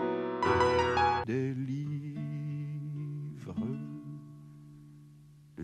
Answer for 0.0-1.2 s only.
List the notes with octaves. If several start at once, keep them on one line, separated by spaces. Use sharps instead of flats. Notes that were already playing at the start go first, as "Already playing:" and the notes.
Already playing: A#2 F#3 B3 E4 A#5
F1 E2 B2 B5
B5
A#5
G#5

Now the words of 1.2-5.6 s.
des livres, le